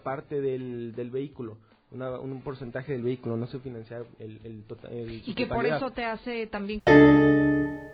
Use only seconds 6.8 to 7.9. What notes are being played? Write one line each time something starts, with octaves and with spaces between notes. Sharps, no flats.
C#2 D4 G#4 A4 D#5